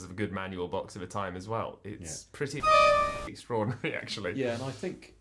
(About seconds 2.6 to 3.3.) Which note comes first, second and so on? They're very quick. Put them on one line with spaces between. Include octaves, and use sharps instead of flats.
D#6 D#5 D6 D5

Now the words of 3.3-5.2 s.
extraordinary, actually. Yeah, and I think